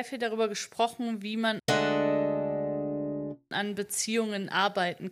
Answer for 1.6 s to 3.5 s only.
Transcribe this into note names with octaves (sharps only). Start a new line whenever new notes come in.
D2 G#3 D4 A4 D#5 F#5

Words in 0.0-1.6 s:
viel darüber gesprochen, wie man